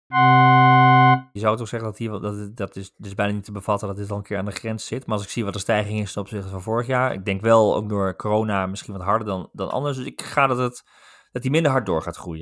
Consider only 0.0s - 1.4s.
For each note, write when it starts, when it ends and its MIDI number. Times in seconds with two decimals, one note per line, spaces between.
0.13 1.13 48
0.13 1.13 78
0.13 1.13 84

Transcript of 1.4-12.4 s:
Je zou toch zeggen dat hier dat, dat is, dus bijna niet te bevatten dat dit al een keer aan de grens zit. Maar als ik zie wat de stijging is ten opzichte van vorig jaar, ik denk wel ook door corona misschien wat harder dan, dan anders. Dus ik ga dat het dat die minder hard door gaat groeien.